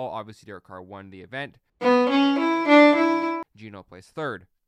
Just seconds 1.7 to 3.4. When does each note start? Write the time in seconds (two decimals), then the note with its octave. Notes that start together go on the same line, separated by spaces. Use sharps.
1.82 B3
2.10 C#4
2.39 E4
2.68 D4
2.95 E4